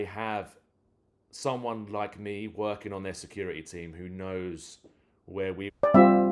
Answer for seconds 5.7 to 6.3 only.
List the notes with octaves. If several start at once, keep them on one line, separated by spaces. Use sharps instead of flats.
D5
G3 C4 F4 E5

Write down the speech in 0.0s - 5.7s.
have someone like me working on their security team who knows where we